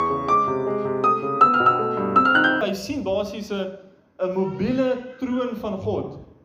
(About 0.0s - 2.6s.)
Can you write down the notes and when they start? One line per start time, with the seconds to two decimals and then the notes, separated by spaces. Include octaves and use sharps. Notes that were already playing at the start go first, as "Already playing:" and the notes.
Already playing: E2 C#6
0.10 C#3
0.28 G#3 D6
0.47 C3
0.67 G#3
0.85 C3
1.03 A3 D#6
1.22 C#3
1.41 B3 E6
1.54 F6
1.60 B2
1.66 E6
1.79 A3
1.97 G2
2.16 C4 E6
2.25 F6
2.35 D#3 F#6
2.44 G6